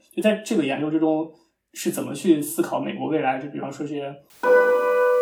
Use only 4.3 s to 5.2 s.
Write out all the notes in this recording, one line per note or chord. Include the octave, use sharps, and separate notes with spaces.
B4 D5 B5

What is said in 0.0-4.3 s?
就在这个研究之中，是怎么去思考美国未来？就比方说这些